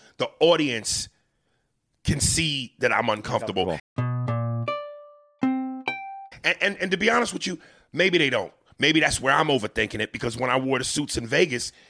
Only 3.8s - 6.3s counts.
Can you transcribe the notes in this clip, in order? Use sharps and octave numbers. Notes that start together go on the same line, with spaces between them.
B2
A#2
D5
C4
G5